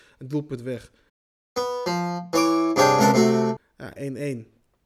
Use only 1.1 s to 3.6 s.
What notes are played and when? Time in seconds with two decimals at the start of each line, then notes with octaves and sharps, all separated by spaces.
1.56 B3
1.86 F3
2.33 E3 C#5 D6
2.76 G2 C3 D4 G#4 C#5 G5
2.99 C#2 C3 A#4 F#5 A5
3.14 C3 A3 F#4